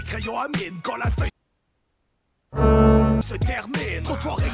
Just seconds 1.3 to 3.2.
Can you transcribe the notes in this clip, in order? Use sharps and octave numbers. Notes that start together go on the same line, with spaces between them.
C#2 A3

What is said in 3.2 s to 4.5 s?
se termine. Trop de soirées